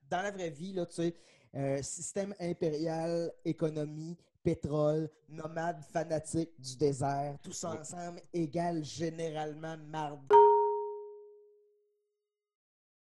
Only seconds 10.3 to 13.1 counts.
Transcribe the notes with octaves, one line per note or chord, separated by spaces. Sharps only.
G#4 A#5